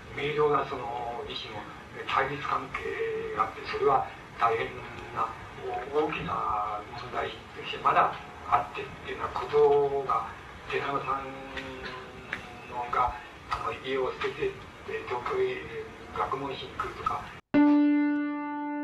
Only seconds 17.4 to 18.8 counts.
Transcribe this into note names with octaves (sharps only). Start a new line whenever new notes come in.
D4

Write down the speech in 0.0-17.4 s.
明瞭なその意思の対立関係があってそれは大変な大きな問題としてまだあってっていうようなことが寺山さんのがあの家を捨てて東京へ学問しに来るとか